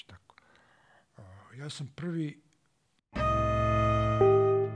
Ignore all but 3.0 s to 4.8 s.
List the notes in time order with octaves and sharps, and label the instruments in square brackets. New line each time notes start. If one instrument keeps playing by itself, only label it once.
[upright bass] C2 [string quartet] A2 [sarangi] D#5
[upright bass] D#3 [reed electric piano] G4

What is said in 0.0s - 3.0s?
Tako. Ja sam prvi